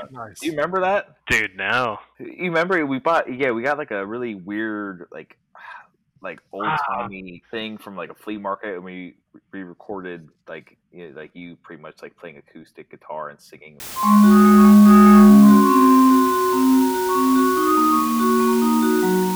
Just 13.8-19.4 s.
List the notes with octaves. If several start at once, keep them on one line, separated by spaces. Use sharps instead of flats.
C6
G#3 C#6
F#4
D#6
G#3
C#6
G#3
F#4 D#6
G#3
C#6
C#4
C6
F#4
C#6
C4 C6
C4
F#4
F#4
C4 A#5
F#4
A#5
F#4
C#6
C4
F#4 C#6
D#4
D#6
A#3
C#6
A#3
F#4 C#6
A#3
A#5
D#4
F#4
F#3 A#5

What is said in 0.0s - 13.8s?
Nice. Do you remember that? dude no. You remember we bought yeah we got like a really weird like like old timey thing from like a flea market and we we recorded like you know, like you pretty much like playing acoustic guitar and singing